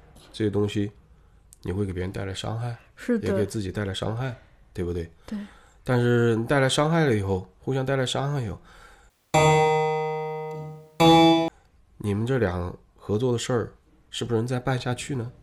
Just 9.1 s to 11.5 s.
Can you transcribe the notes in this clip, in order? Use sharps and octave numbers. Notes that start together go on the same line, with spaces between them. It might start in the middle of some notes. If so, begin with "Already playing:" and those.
D#3
E3